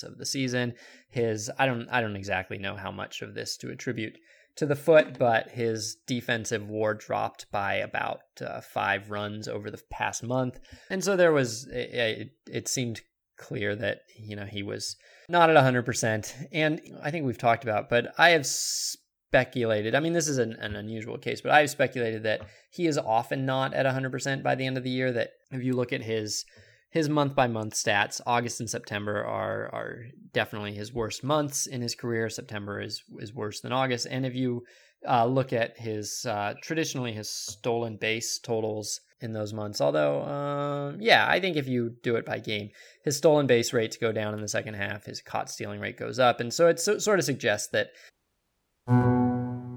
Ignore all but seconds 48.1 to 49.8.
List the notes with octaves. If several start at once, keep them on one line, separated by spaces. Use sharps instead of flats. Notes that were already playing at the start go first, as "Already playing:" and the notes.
B2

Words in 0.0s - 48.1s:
of the season. His I don't I don't exactly know how much of this to attribute to the foot, but his defensive WAR dropped by about uh, five runs over the past month, and so there was it, it, seemed clear that you know he was not at 100% and i think we've talked about but i have speculated i mean this is an, an, unusual case but i've speculated that he is often not at 100% by the end of the year that if you look at his his month by month stats. August and September are are definitely his worst months in his career. September is is worse than August. And if you uh, look at his uh, traditionally his stolen base totals in those months, although uh, yeah, I think if you do it by game, his stolen base rates go down in the second half. His caught stealing rate goes up, and so it so, sort of suggests that